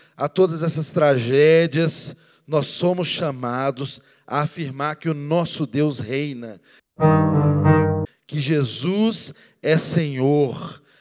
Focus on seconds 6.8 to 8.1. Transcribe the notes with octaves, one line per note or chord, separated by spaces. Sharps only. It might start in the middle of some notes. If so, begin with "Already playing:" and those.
G2 D#3
D3
D#3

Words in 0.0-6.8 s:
a todas essas tragédias, nós somos chamados a afirmar que o nosso Deus reina,